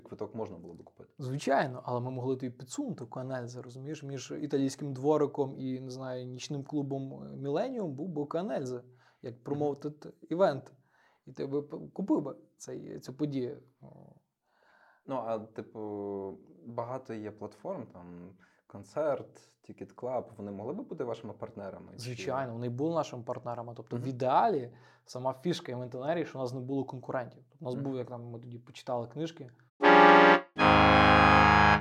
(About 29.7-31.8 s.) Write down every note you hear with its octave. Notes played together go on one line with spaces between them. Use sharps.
F3 G3 C#4 D4 G#4
D#2 G#2 C4 G#5